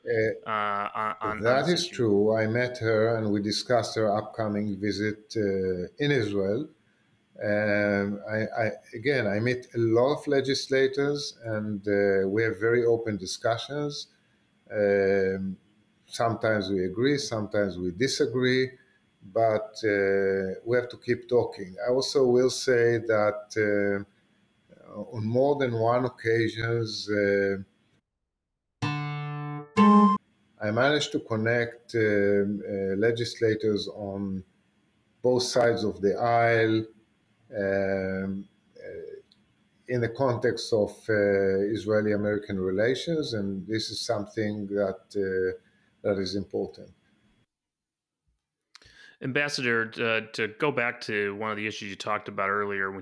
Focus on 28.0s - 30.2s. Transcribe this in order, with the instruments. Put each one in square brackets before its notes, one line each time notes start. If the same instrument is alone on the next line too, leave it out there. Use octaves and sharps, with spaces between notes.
[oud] D3
[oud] G3 A4 [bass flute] G#3 [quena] C6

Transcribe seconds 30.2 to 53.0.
I managed to connect legislators on both sides of the aisle um, in the context of uh, Israeli-American relations, and this is something that uh, that is important. Ambassador, uh, to go back to one of the issues you talked about earlier, we